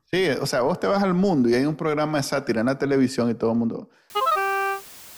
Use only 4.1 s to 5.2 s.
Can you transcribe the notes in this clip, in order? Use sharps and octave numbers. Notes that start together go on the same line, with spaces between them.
G#4
C5
E5
D#5
G4